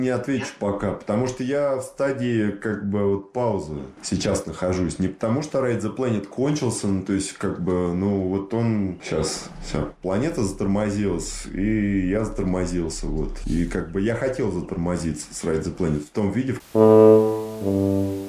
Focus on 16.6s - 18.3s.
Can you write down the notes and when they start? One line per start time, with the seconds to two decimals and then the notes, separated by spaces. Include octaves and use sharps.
16.75 A2
17.62 G2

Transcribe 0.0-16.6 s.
не отвечу пока, потому что я в стадии как бы вот паузы сейчас нахожусь. Не потому что Ride the Planet кончился, ну, то есть как бы, ну, вот он сейчас, все, планета затормозилась, и я затормозился, вот. И как бы я хотел затормозиться с Ride the Planet в том виде, в